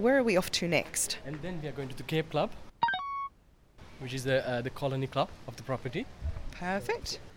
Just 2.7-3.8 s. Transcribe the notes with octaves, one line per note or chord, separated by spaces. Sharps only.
A#5
G6
F#5
C#6